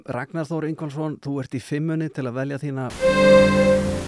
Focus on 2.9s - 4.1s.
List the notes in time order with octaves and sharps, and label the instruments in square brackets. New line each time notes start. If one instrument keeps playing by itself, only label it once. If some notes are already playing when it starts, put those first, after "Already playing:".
[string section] F2 D3 G3 C5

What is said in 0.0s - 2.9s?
Ragnar Þór Ingvaldsson, þú ert í fimmunni til að velja þína